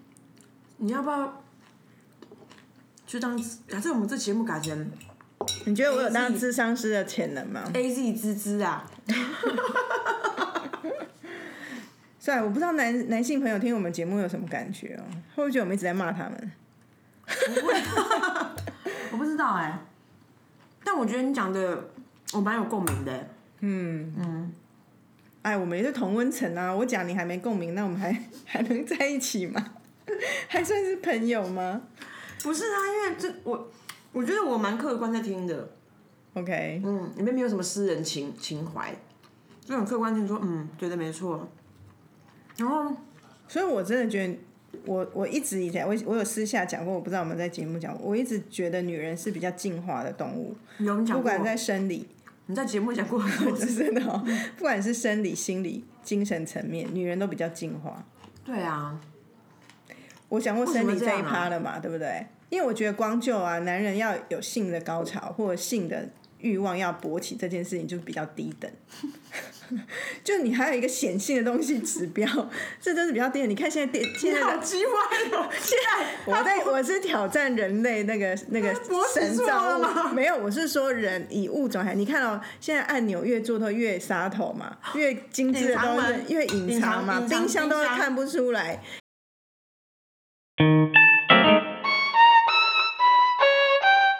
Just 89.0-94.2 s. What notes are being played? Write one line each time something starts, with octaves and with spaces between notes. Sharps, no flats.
D#3
A5
F#3 A3 A#3 C4 E5
G#3 A3 D#4
C#6
A#5
E6
B5
C#5
G5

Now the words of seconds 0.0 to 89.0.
你要不要就当假设我们这节目改成 你觉得我有当智商师的潜能吗？A Z 滋滋啊？虽然我不知道男男性朋友听我们节目有什么感觉哦，会不会觉得我们一直在骂他们？我不知道哎、但我觉得你讲的我蛮有共鸣的、哎，我们也是同温层啊！我讲你还没共鸣，那我们还还能在一起吗？还算是朋友吗不是啊，因为这我我觉得我蛮客观在听的，？OK，嗯，里面没有什么私人情情怀，就很客观听说，嗯，觉得没错。然后所以我真的觉得，我我一直以来，我我有私下讲过，我不知道我们在节目讲，我一直觉得女人是比较进化的动物，有你讲，不管在生理，你在节目讲过很多次， 真的、哦，不管是生理、心理、精神层面，女人都比较进化。对啊，我讲过生理这一趴了嘛，对不对？因为我觉得光就啊，男人要有性的高潮或者性的欲望要勃起这件事情就比较低等。就你还有一个显性的东西指标，这真是比较低等。你看现在电现在好鸡歪哦！现在我在我是挑战人类那个那个神错造物，没有，我是说人以物种还，你看哦，现在按钮越做的越杀头嘛，越精致的东西越隐藏嘛，冰箱都看不出来。